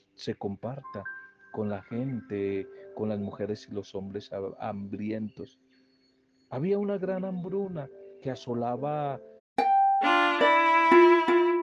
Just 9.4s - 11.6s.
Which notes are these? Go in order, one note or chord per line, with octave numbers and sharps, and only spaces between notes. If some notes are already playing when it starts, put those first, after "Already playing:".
G5
D4 F4
E4 D5
F4
F4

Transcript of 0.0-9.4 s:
se comparta con la gente, con las mujeres y los hombres hambrientos. Había una gran hambruna que asolaba